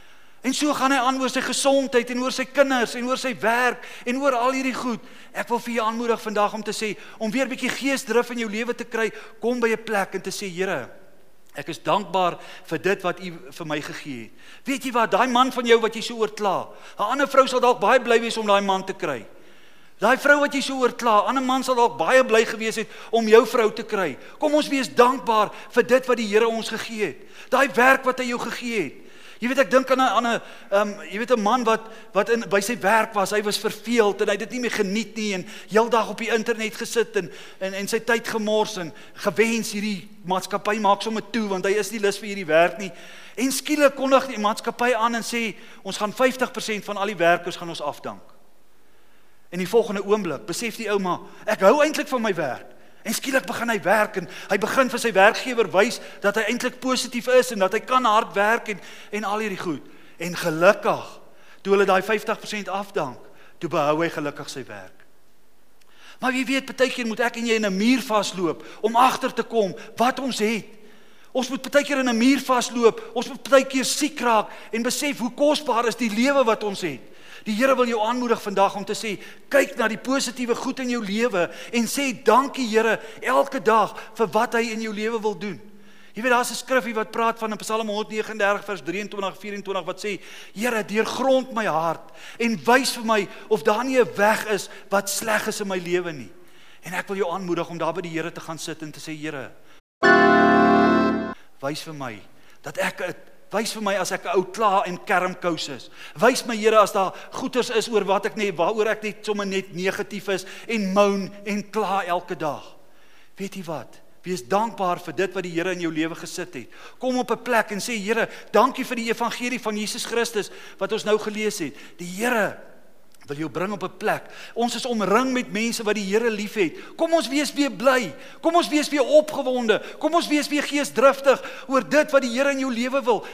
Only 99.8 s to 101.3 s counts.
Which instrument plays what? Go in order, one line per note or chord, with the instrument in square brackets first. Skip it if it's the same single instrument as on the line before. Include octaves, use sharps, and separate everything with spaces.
[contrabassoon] D1 [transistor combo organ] F4 G4 [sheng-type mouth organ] C5 E5 [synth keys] C#6 F#6 A6